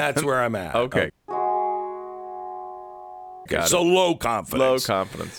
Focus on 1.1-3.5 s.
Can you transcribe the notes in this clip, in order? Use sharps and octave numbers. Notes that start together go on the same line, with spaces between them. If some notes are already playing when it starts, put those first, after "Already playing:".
G#3 F#4 G#4